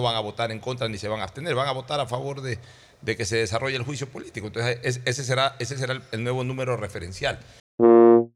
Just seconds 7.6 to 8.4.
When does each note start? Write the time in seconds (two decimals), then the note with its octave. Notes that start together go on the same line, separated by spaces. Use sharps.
7.80 A#2